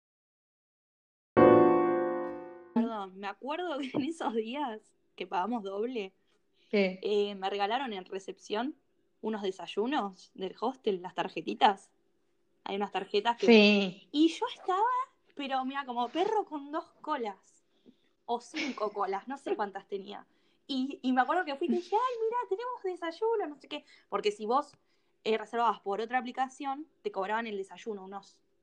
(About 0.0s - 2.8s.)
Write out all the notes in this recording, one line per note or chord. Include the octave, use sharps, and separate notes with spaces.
F3 B3 D4 F#4 C5